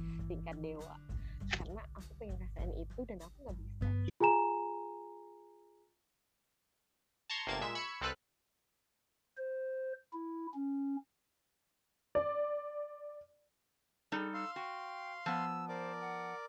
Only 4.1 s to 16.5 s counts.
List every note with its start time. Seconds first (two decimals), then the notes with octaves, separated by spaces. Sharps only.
4.20 F4 G#4 G#5 A#5 E7
7.30 A5 A#5 C6 C#6 G#6
7.47 G1 C3 A#3 A5 G#6 E7
7.61 A#2 G#3 E5 E7
7.75 B5 C#6 E6 G#6 C#7
8.01 C2 C4 A4 B4 F6 F#6
9.37 C5
10.13 E4
10.54 C#4
12.15 D5
14.12 G3 D#4 G#4 A4
14.34 F5 C6 E6
14.56 F#4 G5
15.26 F3 B3 E6
15.69 A#4 C5 D5 D6
16.01 F#5